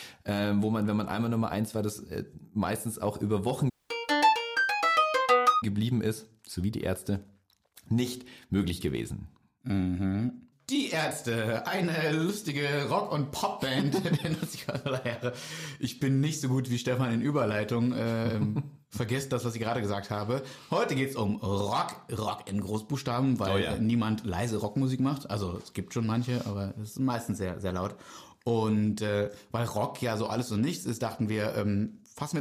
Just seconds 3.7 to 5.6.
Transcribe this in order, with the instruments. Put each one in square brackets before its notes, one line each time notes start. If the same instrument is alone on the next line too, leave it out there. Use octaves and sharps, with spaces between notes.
[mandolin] A#4
D4
A5
A#4
G6
G#5
E5
D#5
C5
B3
D#6